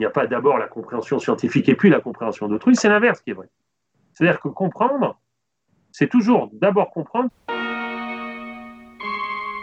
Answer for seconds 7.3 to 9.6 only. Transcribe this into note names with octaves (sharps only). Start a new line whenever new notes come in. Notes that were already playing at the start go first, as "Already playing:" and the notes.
A#3 F#4 A#4 D#5
G#3 C6 C#6 C7